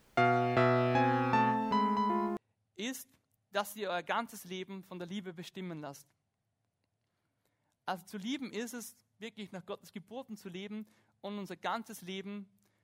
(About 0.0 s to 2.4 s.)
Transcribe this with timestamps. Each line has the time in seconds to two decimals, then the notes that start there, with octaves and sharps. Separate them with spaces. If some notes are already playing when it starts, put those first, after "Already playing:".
0.17 B2 F5
0.56 B2 E5
0.95 C4 G#5
1.33 A3 A5
1.71 G#3 B5
1.97 B5
2.10 F4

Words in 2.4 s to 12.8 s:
ist, dass ihr euer ganzes Leben von der Liebe bestimmen lasst. Also zu lieben ist es, wirklich nach Gottes Geboten zu leben und unser ganzes Leben